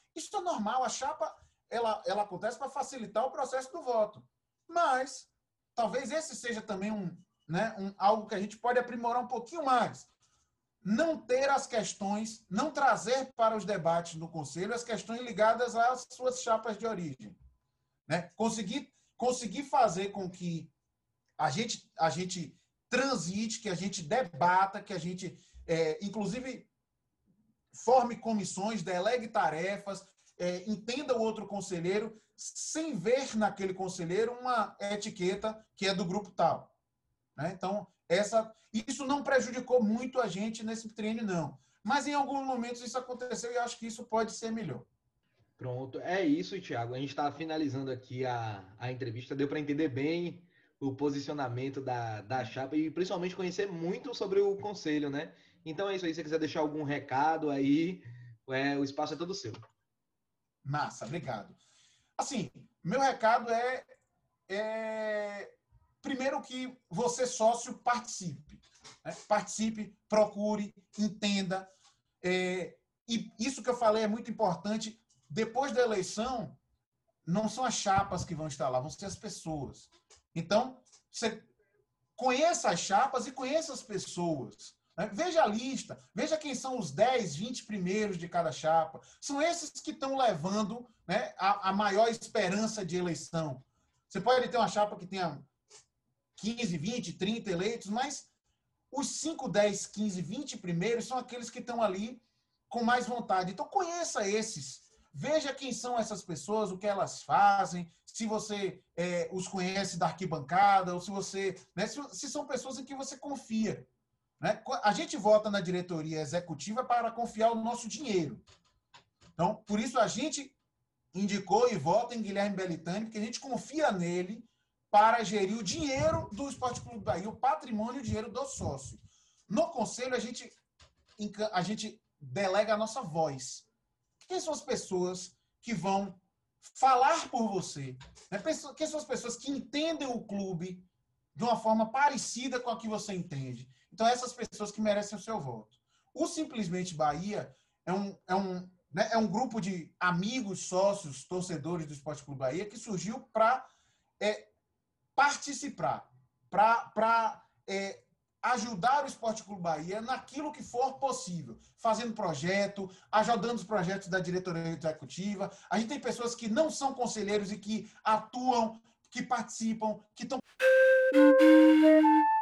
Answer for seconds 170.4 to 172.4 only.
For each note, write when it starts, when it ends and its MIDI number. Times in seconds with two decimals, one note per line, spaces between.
170.61 171.09 72
171.13 171.30 62
171.13 171.69 72
171.39 172.18 63
171.83 171.99 75
172.03 172.39 81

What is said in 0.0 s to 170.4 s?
Isso é normal, a chapa ela, ela acontece para facilitar o processo do voto. Mas talvez esse seja também um, né, um, algo que a gente pode aprimorar um pouquinho mais não ter as questões, não trazer para os debates no Conselho as questões ligadas às suas chapas de origem. Né? Conseguir, conseguir fazer com que a gente, a gente transite, que a gente debata, que a gente, é, inclusive, forme comissões, delegue tarefas, é, entenda o outro conselheiro, sem ver naquele conselheiro uma etiqueta que é do grupo tal. Né? Então, essa, isso não prejudicou muito a gente nesse treino, não. Mas em alguns momentos isso aconteceu e acho que isso pode ser melhor. Pronto, é isso, Tiago. A gente está finalizando aqui a, a entrevista. Deu para entender bem o posicionamento da, da chapa e principalmente conhecer muito sobre o conselho, né? Então é isso aí. Se você quiser deixar algum recado aí, é, o espaço é todo seu. Massa, obrigado. Assim, meu recado é, é primeiro que você, sócio, participe. Né? Participe, procure, entenda. É, e isso que eu falei é muito importante. Depois da eleição, não são as chapas que vão estar lá, vão ser as pessoas. Então, você conheça as chapas e conheça as pessoas. Né? Veja a lista, veja quem são os 10, 20 primeiros de cada chapa. São esses que estão levando né, a, a maior esperança de eleição. Você pode ter uma chapa que tenha 15, 20, 30 eleitos, mas os 5, 10, 15, 20 primeiros são aqueles que estão ali com mais vontade. Então, conheça esses. Veja quem são essas pessoas, o que elas fazem, se você é, os conhece da arquibancada, ou se você. Né, se, se, são pessoas em que você confia. Né? A gente vota na diretoria executiva para confiar o nosso dinheiro. Então, por isso a gente indicou e vota em Guilherme Belitani, porque a gente confia nele para gerir o dinheiro do Esporte Clube Bahia, o patrimônio e o dinheiro do sócio. No conselho, a gente, a gente delega a nossa voz. Quem são as pessoas que vão falar por você? Né? Quem são as pessoas que entendem o clube de uma forma parecida com a que você entende? Então, essas pessoas que merecem o seu voto. O Simplesmente Bahia é um, é um, né, é um grupo de amigos, sócios, torcedores do Esporte Clube Bahia que surgiu para é, participar, para é, ajudar o Esporte Clube Bahia naquilo que for possível, fazendo projeto, ajudando os projetos da diretoria executiva. A gente tem pessoas que não são conselheiros e que atuam, que participam, que estão